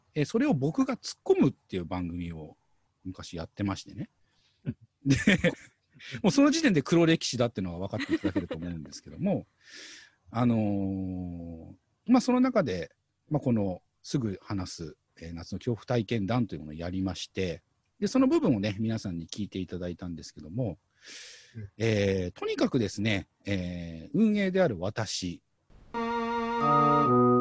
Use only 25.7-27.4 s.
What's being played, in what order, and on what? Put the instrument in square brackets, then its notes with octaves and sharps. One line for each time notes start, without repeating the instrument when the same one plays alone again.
[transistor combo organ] A#3
[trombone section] D3 [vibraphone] D#6
[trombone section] B2